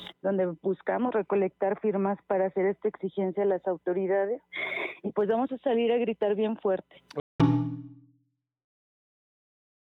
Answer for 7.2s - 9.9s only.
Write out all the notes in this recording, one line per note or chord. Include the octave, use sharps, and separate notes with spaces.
B2 E3 C#4 D4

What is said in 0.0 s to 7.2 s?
donde buscamos recolectar firmas para hacer esta exigencia a las autoridades y pues vamos a salir a gritar bien fuerte